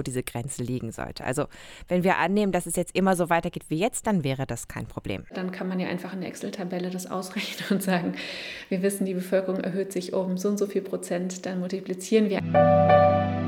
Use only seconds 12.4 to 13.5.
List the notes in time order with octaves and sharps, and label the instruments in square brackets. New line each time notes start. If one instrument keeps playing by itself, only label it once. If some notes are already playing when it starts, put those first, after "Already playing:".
Already playing: [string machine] G2 E3 B3 E4
[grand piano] D5 F#5
D5 F#5